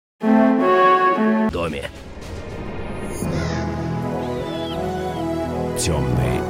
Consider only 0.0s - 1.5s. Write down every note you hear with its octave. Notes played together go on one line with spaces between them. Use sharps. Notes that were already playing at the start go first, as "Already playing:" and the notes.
A3 C4
F#4 C#5
A3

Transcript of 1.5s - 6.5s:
доме. Темные